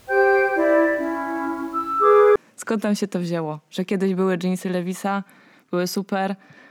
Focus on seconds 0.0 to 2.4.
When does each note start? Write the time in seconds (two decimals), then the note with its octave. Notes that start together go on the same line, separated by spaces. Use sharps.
0.09 G4 C5 G5 G6
0.55 E4 D5
0.97 C#4 E4
1.73 E6
2.01 G#4 B4 D6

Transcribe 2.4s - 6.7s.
Skąd tam się to wzięło? Że kiedyś były jeansy Levisa, były super,